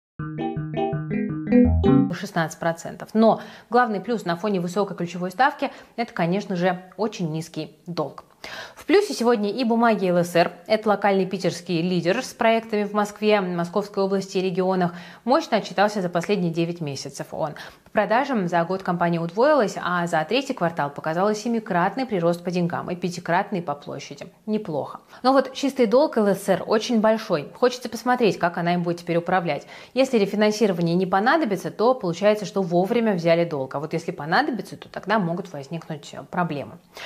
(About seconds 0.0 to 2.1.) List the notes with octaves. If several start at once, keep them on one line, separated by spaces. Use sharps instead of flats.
D#3
A#3 E4 G4
D#3
A#3 E4 G4
D#3
G#3 B3
D#3
G#3 B3
E2
C#3 G3 B3 G4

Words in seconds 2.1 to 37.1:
16%. Но главный плюс на фоне высокой ключевой ставки– это, конечно же, очень низкий долг. В плюсе сегодня и бумаги ЛСР. Это локальный питерский лидер с проектами в Москве, Московской области и регионах. Мощно отчитался за последние 9 месяцев он. По продажам за год компания удвоилась, а за третий квартал показала семикратный прирост по деньгам и пятикратный по площади. Неплохо. Но вот чистый долг ЛСР очень большой. Хочется посмотреть, как она им будет теперь управлять. Если рефинансирование не понадобится, то получается, что вовремя взяли долг. А вот если понадобится, то тогда могут возникнуть проблемы.